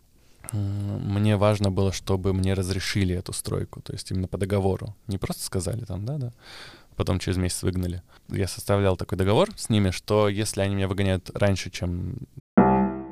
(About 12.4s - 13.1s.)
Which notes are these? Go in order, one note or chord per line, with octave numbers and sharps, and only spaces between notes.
C2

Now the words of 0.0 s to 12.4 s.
Мне важно было, чтобы мне разрешили эту стройку, то есть именно по договору. Не просто сказали там, да, да, потом через месяц выгнали. Я составлял такой договор с ними, что если они меня выгоняют раньше, чем